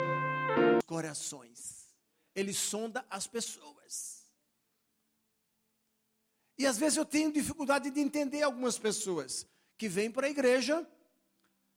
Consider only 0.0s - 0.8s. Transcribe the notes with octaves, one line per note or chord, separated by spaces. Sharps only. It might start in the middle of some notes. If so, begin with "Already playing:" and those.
Already playing: D3 F3 C4 C5
A4
E3 A#3 D4 F4 A#4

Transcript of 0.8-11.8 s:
corações. Ele sonda as pessoas. E às vezes eu tenho dificuldade de entender algumas pessoas que vêm para a igreja,